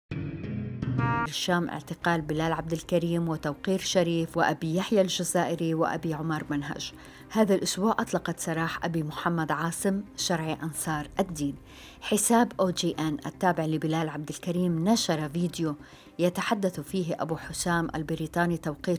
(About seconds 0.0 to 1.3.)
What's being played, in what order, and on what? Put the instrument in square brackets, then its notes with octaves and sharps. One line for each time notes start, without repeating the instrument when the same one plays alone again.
[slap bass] F#2 D3 E3
B2 G#3
B2
[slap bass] A#2 G3 D4 [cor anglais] A#3